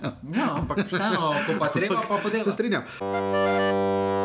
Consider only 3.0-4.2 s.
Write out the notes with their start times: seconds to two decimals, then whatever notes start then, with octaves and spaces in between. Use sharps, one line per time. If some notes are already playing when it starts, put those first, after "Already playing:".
Already playing: G2 G3
3.13 F5
3.33 D5
3.45 F5
3.58 D5